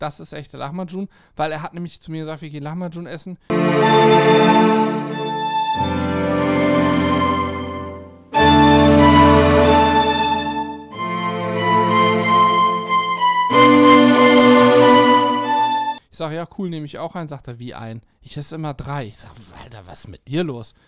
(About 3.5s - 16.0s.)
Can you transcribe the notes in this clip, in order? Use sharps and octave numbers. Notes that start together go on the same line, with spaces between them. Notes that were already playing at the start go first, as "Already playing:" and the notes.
Already playing: D3 F3 A3
A5
A5
F2 C3 G3 B3 D4
C6
E2 D3 A3 D4 A5
B5
A5
A2 F3 A3 C6
B5
C6
C6
C6
B5
B2 B3 D4 C6
C6
C6
B5
A5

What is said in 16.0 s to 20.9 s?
Ich sage, ja, cool, nehme ich auch einen. Sagt er, wie ein? Ich esse immer drei. Ich sage, Alter, was ist mit dir los?